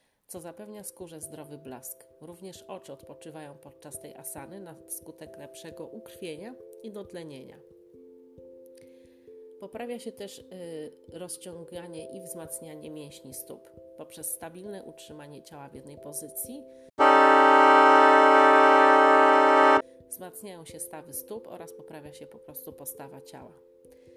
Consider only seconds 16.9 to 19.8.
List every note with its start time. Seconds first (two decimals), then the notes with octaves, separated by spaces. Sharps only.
17.00 C#4 D#4 G4 A4 D5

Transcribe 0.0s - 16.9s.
co zapewnia skórze zdrowy blask. Również oczy odpoczywają podczas tej asany na skutek lepszego ukrwienia i dotlenienia. Poprawia się też y, rozciąganie i wzmacnianie mięśni stóp. Poprzez stabilne utrzymanie ciała w jednej pozycji